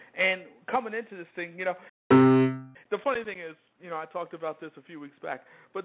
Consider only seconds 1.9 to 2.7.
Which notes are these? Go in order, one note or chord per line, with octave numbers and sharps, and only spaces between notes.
C3